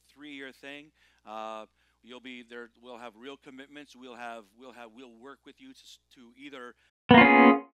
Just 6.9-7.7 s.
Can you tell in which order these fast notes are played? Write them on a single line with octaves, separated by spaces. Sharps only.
B3 A#3 F4 C#4 G#4